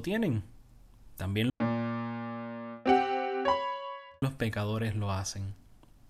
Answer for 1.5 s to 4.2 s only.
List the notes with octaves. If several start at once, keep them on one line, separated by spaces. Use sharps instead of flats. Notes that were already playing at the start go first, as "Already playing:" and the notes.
A#2
C4 G4 F#5
C#5 B5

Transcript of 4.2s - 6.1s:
los pecadores lo hacen.